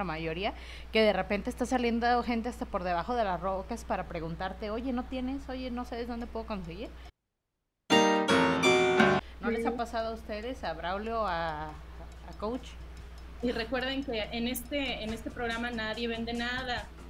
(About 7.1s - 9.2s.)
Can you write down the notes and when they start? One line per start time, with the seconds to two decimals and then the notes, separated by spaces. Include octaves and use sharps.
7.90 G3 A#3 D#4 F5 A#5
8.28 A1 F2 A#4 C#5
8.63 B2 D6
8.97 D2 G2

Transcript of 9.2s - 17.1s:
¿No les ha pasado a ustedes, a Braulio, a, a Coach? Y recuerden que en este, en este programa nadie vende nada,